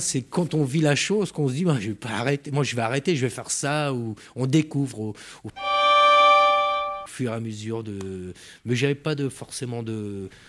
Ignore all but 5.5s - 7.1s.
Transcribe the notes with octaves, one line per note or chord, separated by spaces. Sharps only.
D5 G5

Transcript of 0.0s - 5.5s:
C'est quand on vit la chose qu'on se dit, moi, je vais arrêter. Moi, je vais arrêter, je vais faire ça, ou on découvre au,